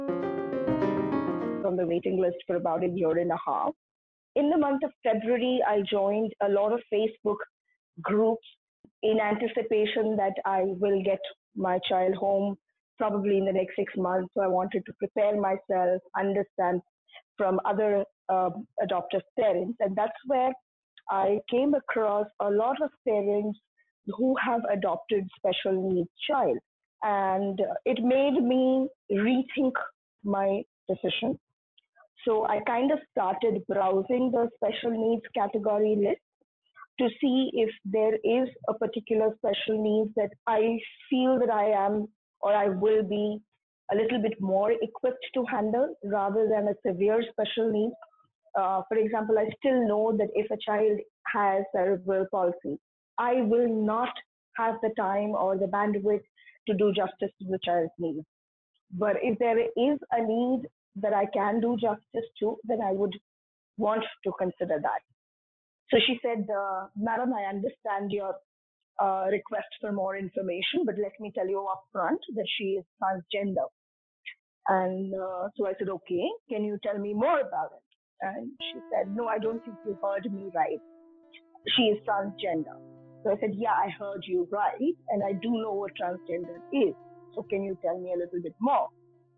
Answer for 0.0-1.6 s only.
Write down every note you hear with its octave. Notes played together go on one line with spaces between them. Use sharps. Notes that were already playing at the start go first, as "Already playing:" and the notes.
Already playing: C#4
F3
G4
G4
C4
C3 D#4
G3
G3
C#4
F3
A#3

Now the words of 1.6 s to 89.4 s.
on the waiting list for about a year and a half. In the month of February, I joined a lot of Facebook groups in anticipation that I will get my child home probably in the next six months. So I wanted to prepare myself, understand from other um, adoptive parents. And that's where I came across a lot of parents who have adopted special needs child. And it made me rethink my decision. So I kind of started browsing the special needs category list to see if there is a particular special needs that I feel that I am or I will be a little bit more equipped to handle rather than a severe special need. Uh, for example, I still know that if a child has cerebral palsy, I will not have the time or the bandwidth to do justice to the child's needs. But if there is a need that I can do justice to, then I would want to consider that. So she said, uh, Madam, I understand your uh, request for more information, but let me tell you up front that she is transgender. And uh, so I said, okay, can you tell me more about it? And she said, no, I don't think you heard me right. She is transgender. So I said, yeah, I heard you right, and I do know what transgender is. So can you tell me a little bit more?